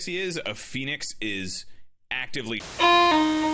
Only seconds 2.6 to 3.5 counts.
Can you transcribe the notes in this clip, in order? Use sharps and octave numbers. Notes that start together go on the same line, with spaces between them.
F4
D#4